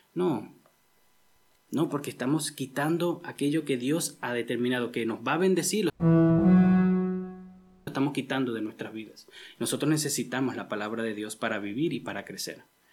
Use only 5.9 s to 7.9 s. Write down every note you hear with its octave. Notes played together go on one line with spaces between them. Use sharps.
E3
F#3